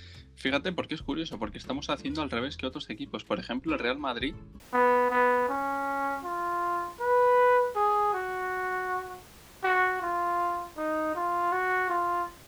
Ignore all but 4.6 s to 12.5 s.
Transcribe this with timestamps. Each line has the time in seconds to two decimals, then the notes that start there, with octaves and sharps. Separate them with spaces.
4.73 B3
5.10 B3
5.49 C#4
6.24 F4
6.99 B4
7.75 G#4
8.13 F#4
9.64 F#4
10.02 F4
10.77 D#4
11.15 F4
11.52 F#4
11.90 F4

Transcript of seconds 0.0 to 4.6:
Fíjate porque es curioso, porque estamos haciendo al revés que otros equipos. Por ejemplo, el Real Madrid,